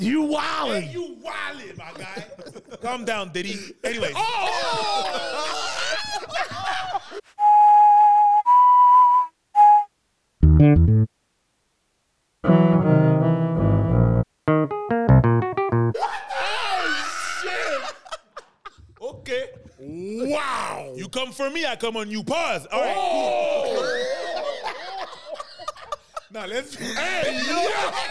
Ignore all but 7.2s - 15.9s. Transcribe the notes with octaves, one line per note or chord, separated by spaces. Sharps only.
G#5
B5
G#5
D#2
D3
E2
A2
E3 F#3
C3 D#3
E3
G#1 E3
A#1
D#3
G#4
A#3
C2
A#2
F#4
G4
A#2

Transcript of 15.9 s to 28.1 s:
OK. Wow! You come for me, I come on you. Pause. All right. cool. Oh. Now let's. Hey, yo,